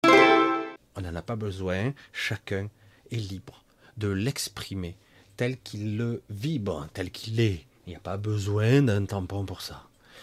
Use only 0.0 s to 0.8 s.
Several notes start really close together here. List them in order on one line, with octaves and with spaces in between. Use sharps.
E4 C5 G4 A4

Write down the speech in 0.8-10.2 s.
on n'en a pas besoin. Chacun est libre de l'exprimer tel qu'il le vibre, tel qu'il est. Il n'y a pas besoin d'un tampon pour ça.